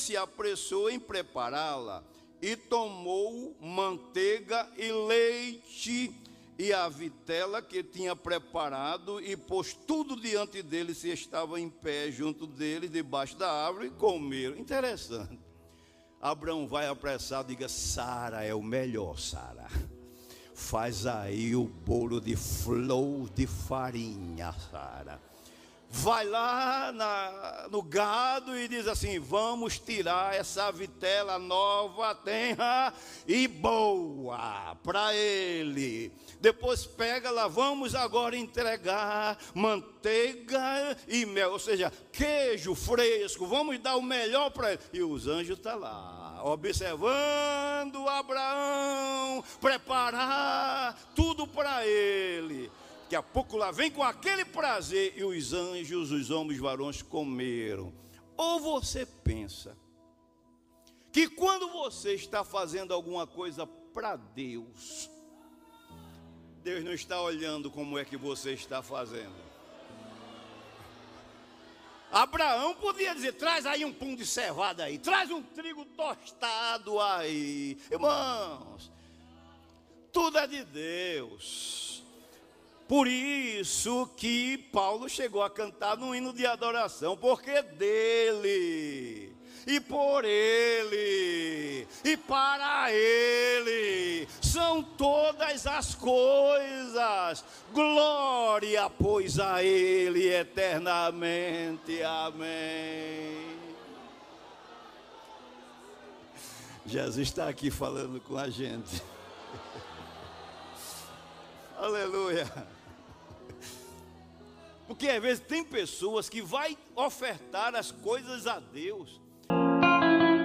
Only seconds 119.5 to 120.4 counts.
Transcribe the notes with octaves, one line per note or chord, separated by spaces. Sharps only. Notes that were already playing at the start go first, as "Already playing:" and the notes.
Already playing: F3 A#3 C#4
F4
E4
E4